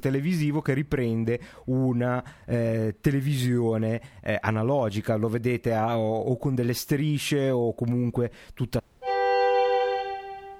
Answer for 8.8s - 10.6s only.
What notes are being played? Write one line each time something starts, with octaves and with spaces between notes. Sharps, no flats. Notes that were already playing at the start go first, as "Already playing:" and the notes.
G4 B4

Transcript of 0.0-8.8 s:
televisivo che riprende una eh, televisione eh, analogica, lo vedete a, o, o, con delle strisce o comunque tutta